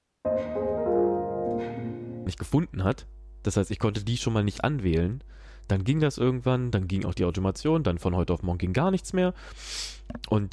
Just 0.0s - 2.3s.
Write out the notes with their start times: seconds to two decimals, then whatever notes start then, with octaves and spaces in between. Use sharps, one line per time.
0.25 D#2 C5 D#5
0.55 D#2 G#4 C5
0.77 A#4
0.86 G3 F4 G#4
1.16 D3
1.46 A#2
1.77 A#2
2.08 C4